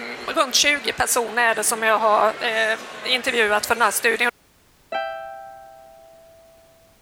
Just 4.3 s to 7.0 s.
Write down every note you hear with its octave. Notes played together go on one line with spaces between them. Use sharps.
E5 G5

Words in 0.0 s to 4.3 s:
runt 20 personer är det som jag har eh, intervjuat för den här studien och